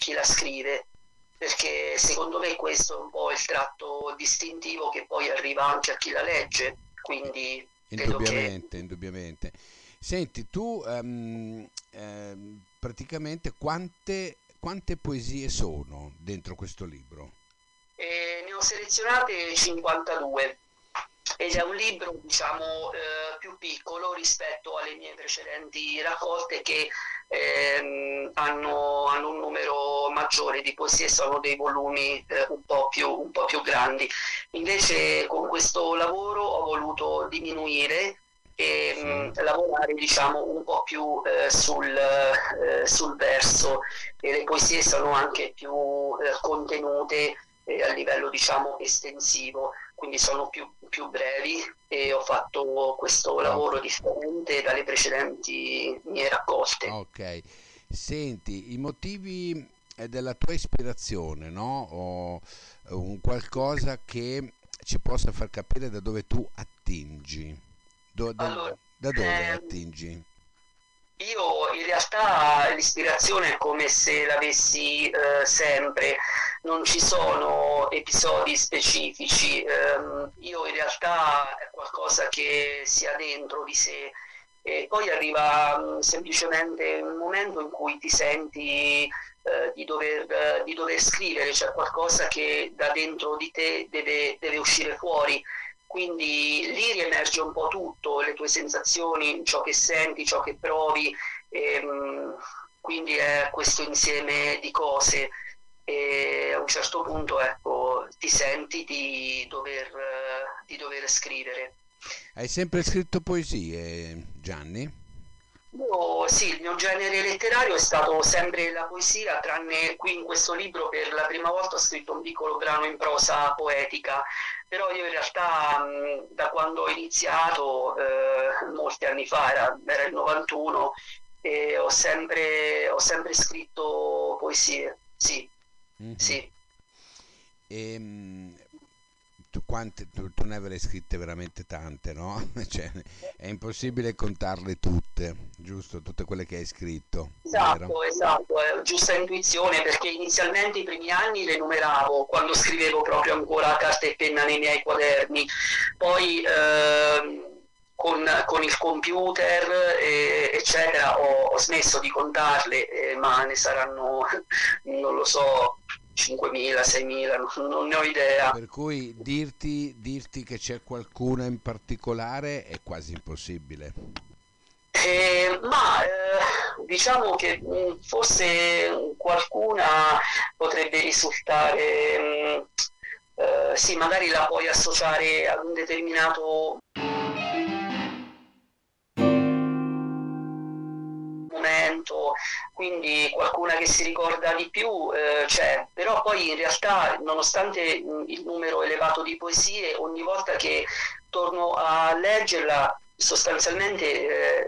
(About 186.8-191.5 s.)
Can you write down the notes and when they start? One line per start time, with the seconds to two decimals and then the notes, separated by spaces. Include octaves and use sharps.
186.97 D3 G3 C#4 A4
187.37 D#5 F5
187.54 E4
187.68 G3
187.90 B3 C4 D#4
189.17 D#3 C4 F4 F#4 D5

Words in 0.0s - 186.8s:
chi la scrive, perché secondo me questo è un po' il tratto distintivo che poi arriva anche a chi la legge. Quindi indubbiamente, che... indubbiamente. Senti, tu um, um, praticamente quante, quante poesie sono dentro questo libro? Eh, ne ho selezionate 52 ed è un libro diciamo eh, più piccolo rispetto alle mie precedenti raccolte che ehm, hanno, hanno, un numero maggiore di poesie sono dei volumi eh, un, po più, un po' più grandi. Invece con questo lavoro ho voluto diminuire e mh, mm, lavorare diciamo un po' più eh, sul, eh, sul, verso. E le poesie sono anche più eh, contenute eh, a livello diciamo estensivo quindi sono più, più brevi e ho fatto questo lavoro differente dalle precedenti mie raccolte. Ok, senti, i motivi eh, della tua ispirazione, no? O un qualcosa che ci possa far capire da dove tu attingi. Do, da, allora, da, dove eh, attingi? Io in realtà l'ispirazione è come se l'avessi eh, sempre, non ci sono episodi specifici, eh, io in realtà è qualcosa che si ha dentro di sé. E poi arriva mm, semplicemente un momento in cui ti senti eh, di, dover, eh, di, dover, scrivere, c'è qualcosa che da dentro di te deve, deve uscire fuori. Quindi lì riemerge un po' tutto, le tue sensazioni, ciò che senti, ciò che provi, ehm, quindi è questo insieme di cose e a un certo punto ecco, ti senti di dover, di dover scrivere. Hai sempre scritto poesie, Gianni? Io, sì, il mio genere letterario è stato sempre la poesia, tranne qui in questo libro per la prima volta ho scritto un piccolo brano in prosa poetica, però io in realtà da quando ho iniziato, eh, molti anni fa, era, era il 91, e ho sempre, ho sempre scritto poesie, sì, mm-hmm. sì. E, ehm, tu quante, tu, tu, ne avrai scritte veramente tante, no? Cioè, è impossibile contarle tutte, giusto? Tutte quelle che hai scritto. Esatto, vero? esatto, è giusta intuizione perché inizialmente i primi anni le numeravo quando scrivevo proprio ancora a carta e penna nei miei quaderni, poi eh, con, con, il computer eh, eccetera ho, ho, smesso di contarle, eh, ma ne saranno, non lo so, 5.000, 6.000, non ne ho idea. Per cui dirti, dirti che c'è qualcuna in particolare è quasi impossibile. Eh, ma eh, diciamo che mh, mm, forse qualcuna potrebbe risultare mh, mm, eh, sì, magari la puoi associare ad un determinato